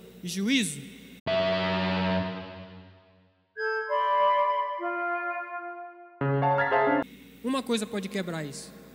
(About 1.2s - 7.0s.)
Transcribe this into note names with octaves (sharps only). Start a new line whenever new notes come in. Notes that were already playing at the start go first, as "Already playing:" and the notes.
F#2 E5
A4 G6 G#6
D5 B5 C6
F4
C#3
C#5 F5 F#5 A5
A#5 F6 G#6 A6 B6
G#4 C5 E5 F5 A5
C#4 D4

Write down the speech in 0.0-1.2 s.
e juízo?